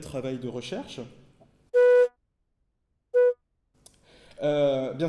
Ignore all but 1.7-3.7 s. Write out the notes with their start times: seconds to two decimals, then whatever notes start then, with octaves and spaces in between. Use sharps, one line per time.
1.74 B4
3.14 B4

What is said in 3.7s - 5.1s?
euh, bien